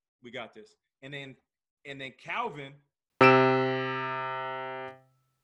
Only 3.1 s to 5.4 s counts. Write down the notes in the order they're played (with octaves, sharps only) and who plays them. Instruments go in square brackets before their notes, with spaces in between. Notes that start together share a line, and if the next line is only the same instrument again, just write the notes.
[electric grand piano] C3 E6 D7 E7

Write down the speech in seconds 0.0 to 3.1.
We got this. And then, and then Calvin